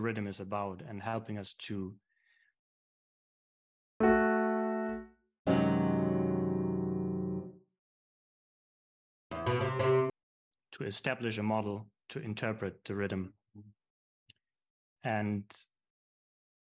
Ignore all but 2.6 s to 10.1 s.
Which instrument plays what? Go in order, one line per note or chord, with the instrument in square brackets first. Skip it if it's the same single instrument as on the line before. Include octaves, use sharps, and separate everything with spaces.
[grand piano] A3 F#4
[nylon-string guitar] F#2 C3 D#3 F#3 G#3
[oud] E2
B2
C3
C3